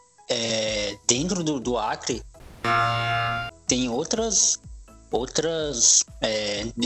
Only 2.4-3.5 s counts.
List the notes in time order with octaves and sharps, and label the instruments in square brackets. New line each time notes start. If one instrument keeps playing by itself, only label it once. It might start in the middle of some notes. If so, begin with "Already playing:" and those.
[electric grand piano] A#2 [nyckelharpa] F5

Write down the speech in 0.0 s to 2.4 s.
é, dentro do, do Acre